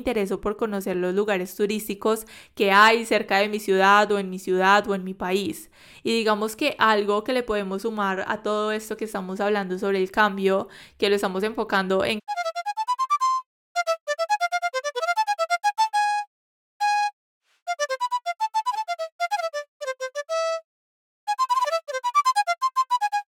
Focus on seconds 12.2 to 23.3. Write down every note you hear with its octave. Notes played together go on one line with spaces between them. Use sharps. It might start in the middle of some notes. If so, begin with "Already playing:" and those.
G#5
F5
E5
F5
G#5
A5
B5
C6
D6
C6
F5
E5
D5
E5
G#5
F5
F5
F5
C5
D5
B4
E5
F5
A5
G#5
E5
F5
G#5
A5
G#5
G#5
F5
D5
C5
B5
B5
F5
A5
A5
B5
G#5
A5
F5
E5
F5
G#5
F5
E5
D5
D5
C5
C5
D5
E5
G#5
C6
B5
C6
B5
D5
E5
D5
C5
B5
D6
C6
G#5
F5
C6
C6
B5
G#5
G#5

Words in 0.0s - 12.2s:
intereso por conocer los lugares turísticos que hay cerca de mi ciudad o en mi ciudad o en mi país? Y digamos que algo que le podemos sumar a todo esto que estamos hablando sobre el cambio, que lo estamos enfocando en